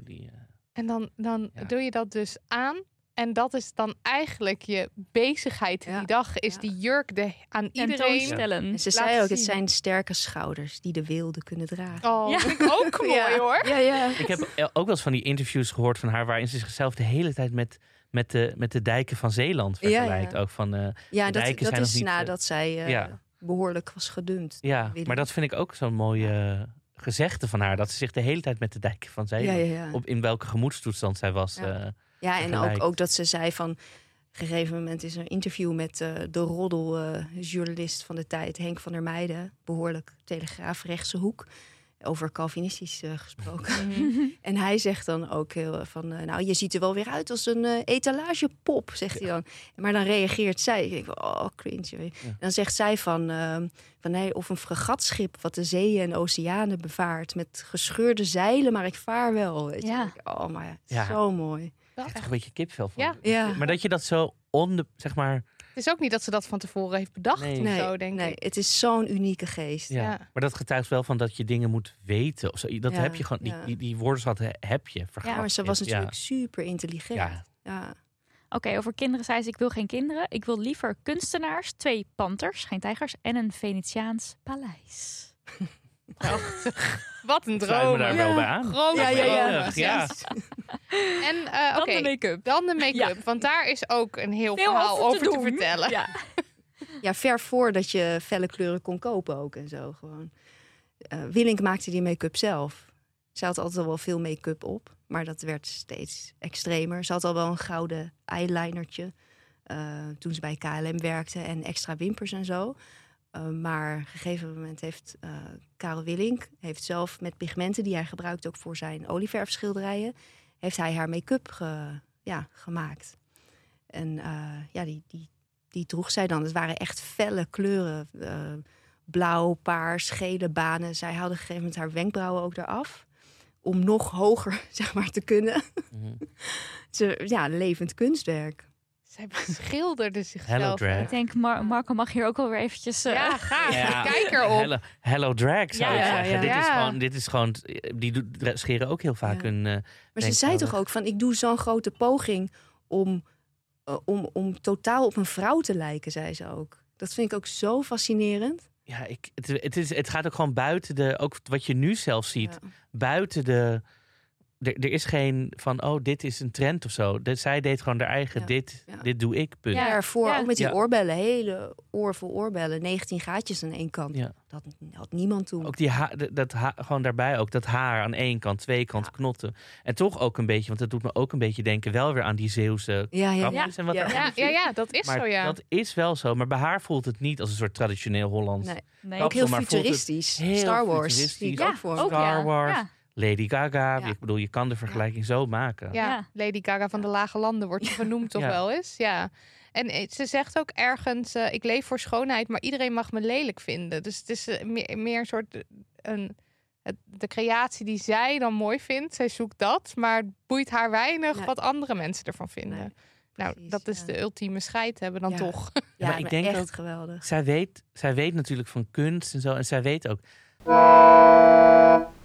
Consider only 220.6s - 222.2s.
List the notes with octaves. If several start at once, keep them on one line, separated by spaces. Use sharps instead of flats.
E3 A#3 E4 B4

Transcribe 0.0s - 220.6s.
Die, eh, En dan, dan Ja. doe je dat dus aan. En dat is dan eigenlijk je bezigheid Ja. die dag. Is Ja. die jurk de, aan iedereen. Tentoonstellen. En ze Laat zei ook, het zijn sterke schouders die de wilde kunnen dragen. Oh, Ja. vind ik ook mooi ja. hoor. Ja, ja. Ik heb ook wel eens van die interviews gehoord van haar, waarin ze zichzelf de hele tijd met, met, de, met de dijken van Zeeland Ja, ja. vergelijkt. Ook van, eh, Ja, De dat, dijken dat is niet, eh, nadat zij eh, ja. behoorlijk was gedumpt. ja, maar dat vind ik ook zo'n mooie gezegde van haar. Dat ze zich de hele tijd met de dijken van Zeeland, ja, ja. op in welke gemoedstoestand zij was. Ja. Ja en ook, ook dat ze zei van... Op een gegeven moment is er een interview met eh, de roddeljournalist van de tijd, Henk van der Meijden, behoorlijk telegraaf rechtse hoek, over Calvinistisch eh, gesproken. Mhm. en hij zegt dan ook heel van, eh, nou je ziet er wel weer uit als een etalagepop, zegt hij dan. Maar dan reageert zij, ik denk, oh cringe. je. En dan zegt zij van, eh, van nee, of een fregatschip wat de zeeën en oceanen bevaart met gescheurde zeilen, maar ik vaar wel. Weet je. Ja. Denk, Oh, maar Ja. zo mooi. Echt een beetje kipvel van. Ja. Ja. Maar dat je dat zo on the, zeg maar, Het is ook niet dat ze dat van tevoren heeft bedacht Nee. zo, denk nee, ik. het is zo'n unieke geest. ja. Ja. Maar dat getuigt wel van dat je dingen moet weten. Of zo. Dat Ja, heb je gewoon, die, ja. die, die woordenschat heb je. Ja, maar ze was Ja. natuurlijk super intelligent. Ja. Ja. Oké, over kinderen zei ze, ik wil geen kinderen. Ik wil liever kunstenaars, twee panters, geen tijgers, en een Venetiaans paleis. Wat een Sluit me droom. daar Ja. wel bij aan. Grote Ja, ja, ja. En eh, Dan oké, de make-up. dan de make-up. Want daar is ook een heel Veel verhaal over over te vertellen. Ja. ja, ver voordat je felle kleuren kon kopen ook en zo gewoon. Eh Willink maakte die make-up zelf. Ze had altijd al wel veel make-up op, maar dat werd steeds extremer. Ze had al wel een gouden eyelinertje eh, toen ze bij KLM werkte en extra wimpers en zo. Eh, maar op een gegeven moment heeft eh Karel Willink heeft zelf met pigmenten die hij gebruikt ook voor zijn olieverfschilderijen, heeft hij haar make-up ge- ja, gemaakt. En eh, ja, die, die, die droeg zij dan. Het waren echt felle kleuren. blauw, paars, gele banen. Zij haalde op een gegeven moment haar wenkbrauwen ook eraf. Om nog hoger, zeg maar, te kunnen. Ze, ja, levend kunstwerk. Zij beschilderde zichzelf. Hello drag. Ik denk, Mar Marco mag hier ook wel weer eventjes... eh, Ja. Ja. Kijk erop. Hello, hello drag zou Ja, ik ja, zeggen. ja. Dit, is gewoon, dit is gewoon, die doet- scheren ook heel vaak Ja. hun... eh, Maar ze zei toch ook van, ik doe zo'n grote poging om, eh, om, om totaal op een vrouw te lijken, zei ze ook. Dat vind ik ook zo fascinerend. ja, ik, het, het, is, het gaat ook gewoon buiten de... Ook wat je nu zelf ziet. Ja. Buiten de... Er, er is geen van, oh, dit is een trend of zo. De, zij deed gewoon haar eigen, Ja. dit, Ja. dit doe ik, punt. Ja, Ja. ervoor Ja. ook met die Ja. oorbellen, hele oor vol oorbellen, 19 gaatjes aan één kant. Dat had niemand toen. Ook die dat ha- gewoon daarbij ook dat haar aan één kant, twee kant Ja. knotten. En toch ook een beetje, want dat doet me ook een beetje denken, wel weer aan die Zeeuwse Ja, ja, kapjes en wat Ja. Ja, ja, ja, dat is Maar zo, ja. dat is wel zo. Maar bij haar voelt het niet als een soort traditioneel Hollands. Nee. Nee. Ook heel futuristisch. heel Star Wars. futuristisch. Ja, ook voor. Star ja. Wars. Lady Gaga. Ja. Ik bedoel, je kan de vergelijking zo maken. Ja, Ja. Lady Gaga van de Lage Landen wordt ze genoemd toch Ja. wel eens. Ja. En eh, ze zegt ook ergens, eh, ik leef voor schoonheid, maar iedereen mag me lelijk vinden. Dus het is eh, meer, meer een soort, een, het, de creatie die zij dan mooi vindt, zij zoekt dat, maar het boeit haar weinig Nee. wat andere mensen ervan vinden. Nee, nou, precies, dat is ja. de ultieme scheid hebben dan Ja. toch. Ja, maar ik maar denk echt ook- geweldig. Zij weet, zij weet natuurlijk van kunst en zo. En zij weet ook,